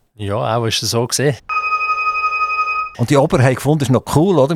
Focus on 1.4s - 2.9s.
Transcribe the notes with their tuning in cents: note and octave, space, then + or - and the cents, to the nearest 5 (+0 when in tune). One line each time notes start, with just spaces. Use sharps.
D#6 +10